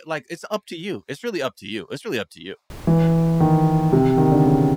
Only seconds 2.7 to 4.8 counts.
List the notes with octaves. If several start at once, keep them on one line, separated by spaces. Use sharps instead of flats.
E3
D#3
C3
D#3
D3
C#3